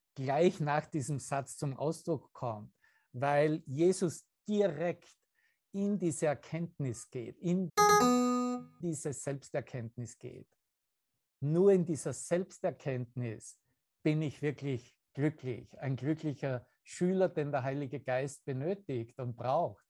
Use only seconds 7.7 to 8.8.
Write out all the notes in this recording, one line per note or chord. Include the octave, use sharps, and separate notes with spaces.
G#4
G#4
B3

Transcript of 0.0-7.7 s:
gleich nach diesem Satz zum Ausdruck kommt, weil Jesus direkt in diese Erkenntnis geht, in